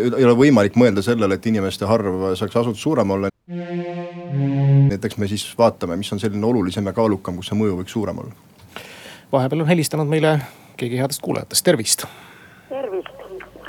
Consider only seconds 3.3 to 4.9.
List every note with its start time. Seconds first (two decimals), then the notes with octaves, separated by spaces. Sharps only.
3.47 F3
4.27 C#3